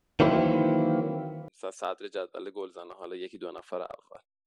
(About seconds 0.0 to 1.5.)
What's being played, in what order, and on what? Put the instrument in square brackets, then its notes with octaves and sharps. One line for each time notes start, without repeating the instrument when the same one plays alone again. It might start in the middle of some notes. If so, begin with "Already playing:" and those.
[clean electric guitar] D#3 E3 F#3 A#3 C4 E4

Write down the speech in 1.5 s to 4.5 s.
صدر جدول گلزنه حالا یکی دو نفر اول.